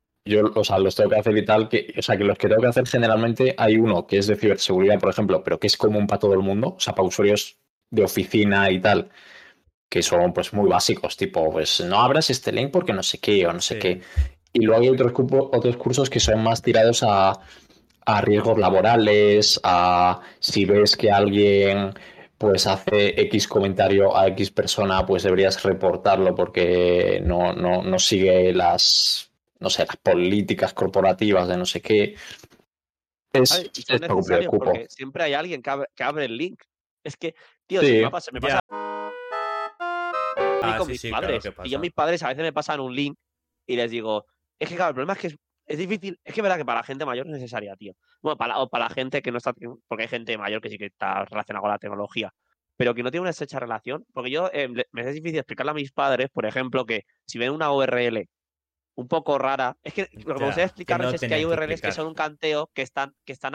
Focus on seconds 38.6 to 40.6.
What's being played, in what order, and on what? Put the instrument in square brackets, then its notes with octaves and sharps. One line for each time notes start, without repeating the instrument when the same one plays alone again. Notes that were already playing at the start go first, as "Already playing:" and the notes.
[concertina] G#3 D#4 [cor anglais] B4
[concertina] G#4 E5 A5
[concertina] F4 [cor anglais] F5
[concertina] C5 E6 [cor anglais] D#5
[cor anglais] A3 [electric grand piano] G4 B4 C#5 [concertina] G5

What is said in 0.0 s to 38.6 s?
Yo, o sea, los tengo que hacer y tal, que, o sea, que los que tengo que hacer generalmente hay uno que es de ciberseguridad, por ejemplo, pero que es común para todo el mundo, o sea, para usuarios de oficina y tal, que son pues muy básicos, tipo, pues no abras este link porque no sé qué o no sé Sí. qué. Y luego hay otros, otros cursos que son más tirados a, a riesgos laborales, a si ves que alguien pues hace X comentario a X persona, pues deberías reportarlo porque no, no, no sigue las, no sé, las políticas corporativas de no sé qué. Es, ¿sabes? Y son es porque siempre hay alguien que abre, que abre el link. Es que, tío, Sí. si me pasa, me pasa